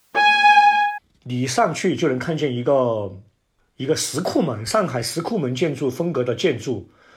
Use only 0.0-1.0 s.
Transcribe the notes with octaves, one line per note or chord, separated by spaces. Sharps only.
G#5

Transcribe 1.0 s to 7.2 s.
你上去就能看见一个一个石库门，上海石库门建筑风格的建筑，